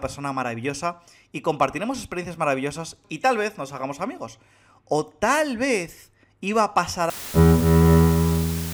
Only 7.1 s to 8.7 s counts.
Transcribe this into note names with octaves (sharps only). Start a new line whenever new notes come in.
E2
E2